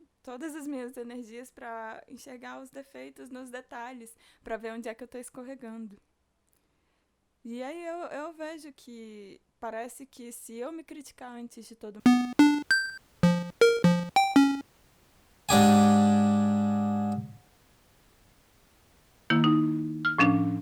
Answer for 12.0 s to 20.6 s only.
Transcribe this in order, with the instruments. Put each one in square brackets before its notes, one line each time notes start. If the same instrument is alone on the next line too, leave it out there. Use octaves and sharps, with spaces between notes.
[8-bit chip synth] B3
D4
G6
F3
A#4
F3
G5
C#4
[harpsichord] G#2 D4 G4 G#5
[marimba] D#3 A#3 E4
D#4
F6
A2 F3 C#4 D4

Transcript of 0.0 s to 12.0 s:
todas as minhas energias para enxergar os defeitos nos detalhes, para ver onde é que eu estou escorregando. E aí eu, eu vejo que parece que se eu me criticar antes de todo